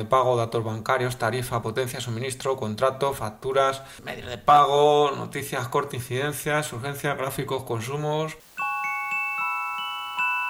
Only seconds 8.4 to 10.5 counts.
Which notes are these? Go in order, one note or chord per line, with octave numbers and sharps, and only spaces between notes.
G#5 C#6 F#6 E7
C#7
E7
B5 E6 E7
F#7
B5 F#6 E7